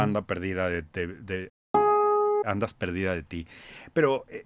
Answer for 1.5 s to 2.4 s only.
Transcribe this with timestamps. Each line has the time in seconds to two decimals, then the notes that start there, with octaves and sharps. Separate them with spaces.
1.74 G#4